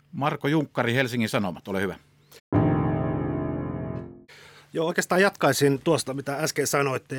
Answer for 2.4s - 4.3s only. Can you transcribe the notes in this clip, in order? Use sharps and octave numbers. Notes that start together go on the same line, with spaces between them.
F1 A#1 D#3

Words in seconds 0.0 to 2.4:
Marko Junkkari, Helsingin Sanomat, ole hyvä.